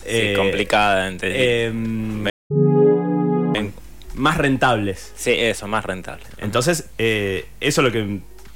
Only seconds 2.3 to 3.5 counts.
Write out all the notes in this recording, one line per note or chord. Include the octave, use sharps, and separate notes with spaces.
D3 F3 B3 G#4
G#4
F4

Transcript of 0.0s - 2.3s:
Sí, eh, complicada. eh,